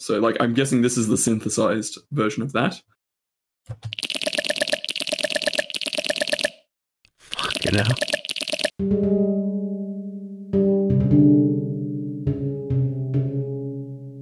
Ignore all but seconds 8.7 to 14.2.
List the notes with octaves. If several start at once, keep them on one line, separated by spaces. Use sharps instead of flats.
G3
G#3
G3
G3
C3
C#3
D3
C#3
C3
C#3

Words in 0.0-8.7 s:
So like I'm guessing this is the synthesized version of that. You know?